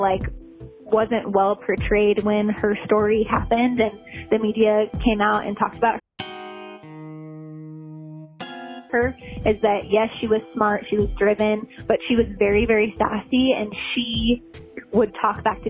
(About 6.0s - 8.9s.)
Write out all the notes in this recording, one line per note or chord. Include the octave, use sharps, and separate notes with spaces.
G#3 D#4 F#4 F#5 G5
D#3
B3 C4 F4 F5 G#5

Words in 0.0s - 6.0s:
like wasn't well portrayed when her story happened and the media came out and talked about